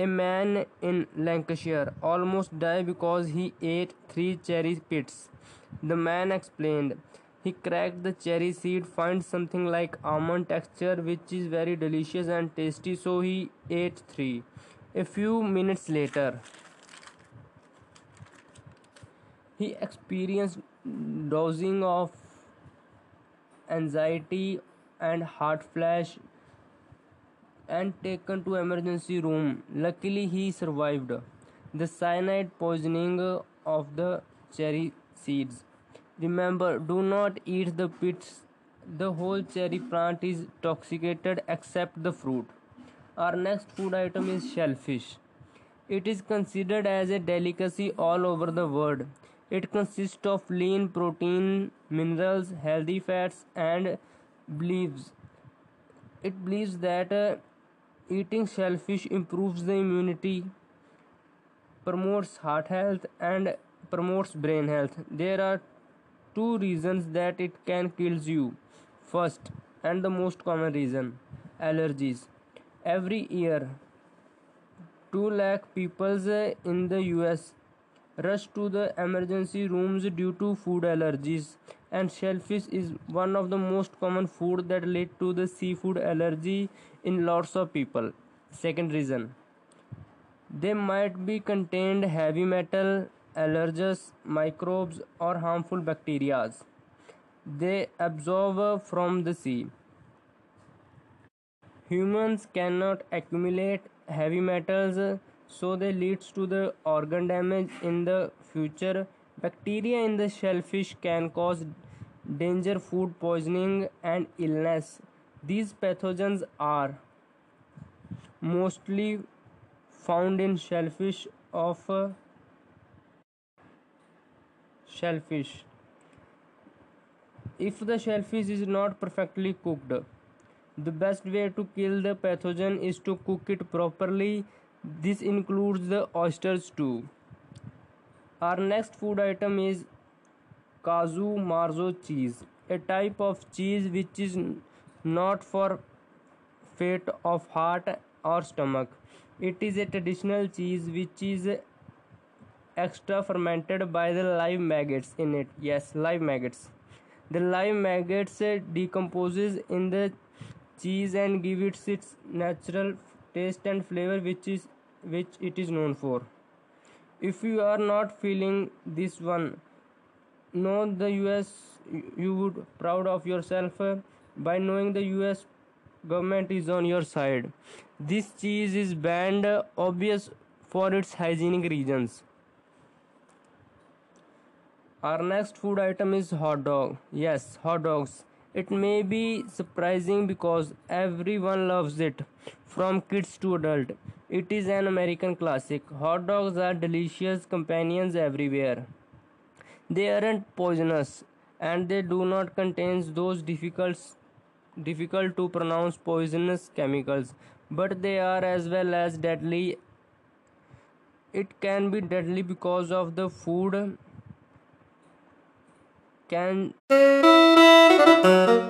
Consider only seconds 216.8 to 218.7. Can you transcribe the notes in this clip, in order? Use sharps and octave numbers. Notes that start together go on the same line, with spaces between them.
C#4
E4
E4
F#4
D4
E4
F#3
A#3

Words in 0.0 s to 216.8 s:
man in Lancashire almost died because he ate three cherry pits. The man explained. He cracked the cherry seed, finds something like almond texture, which is very delicious and tasty, so he ate three. A few minutes later, he experienced dozing of anxiety and heart flash and taken to emergency room. Luckily he survived. The cyanide poisoning of the cherry seeds. Remember do not eat the pits. The whole cherry plant is toxicated except the fruit. Our next food item is shellfish. It is considered as a delicacy all over the world it consists of lean protein, minerals, healthy fats, and believes it believes that uh, eating shellfish improves the immunity, promotes heart health, and promotes brain health. There are two reasons that it can kill you. First, and the most common reason, allergies. Every year, 2 lakh people uh, in the US rush to the emergency rooms due to food allergies and shellfish is one of the most common food that lead to the seafood allergy in lots of people second reason they might be contained heavy metal allergens microbes or harmful bacteria they absorb from the sea humans cannot accumulate heavy metals so they leads to the organ damage in the future bacteria in the shellfish can cause danger food poisoning and illness these pathogens are mostly found in shellfish of uh, shellfish. If the shellfish is not perfectly cooked, the best way to kill the pathogen is to cook it properly. This includes the oysters too. Our next food item is Casu Marzu cheese, a type of cheese which is not for fat of heart or stomach. It is a traditional cheese which is extra fermented by the live maggots in it. Yes, live maggots. The live maggots decomposes in the cheese and give it its natural taste and flavor which is which it is known for. If you are not feeling this one know the us you would proud of yourself uh, by knowing the us government is on your side. This cheese is banned uh, obvious for its hygienic reasons. Our next food item is hot dog. Yes hot dogs it may be surprising because everyone loves it, from kids to adult. It is an American classic. Hot dogs are delicious companions everywhere. They aren't poisonous and they do not contain those difficult difficult to pronounce poisonous chemicals, but they are as well as deadly. It can be deadly because of the food can